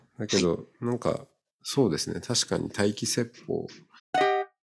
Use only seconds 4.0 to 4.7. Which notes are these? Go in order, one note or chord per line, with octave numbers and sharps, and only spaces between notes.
G4 D#5 F#5